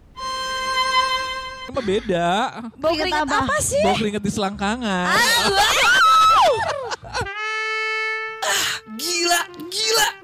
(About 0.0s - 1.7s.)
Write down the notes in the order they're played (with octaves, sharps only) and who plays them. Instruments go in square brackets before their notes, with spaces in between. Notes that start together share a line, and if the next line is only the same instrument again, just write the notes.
[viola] C5 C6